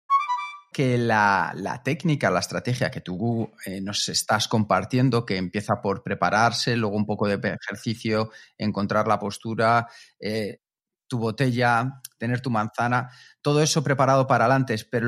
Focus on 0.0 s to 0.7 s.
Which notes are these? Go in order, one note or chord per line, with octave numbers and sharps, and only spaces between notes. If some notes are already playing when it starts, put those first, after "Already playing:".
C#6
D6
B5
D6